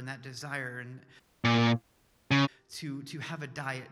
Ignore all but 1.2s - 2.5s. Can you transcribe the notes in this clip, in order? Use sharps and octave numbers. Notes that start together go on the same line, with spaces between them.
A#2
C#3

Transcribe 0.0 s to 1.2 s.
and that desire and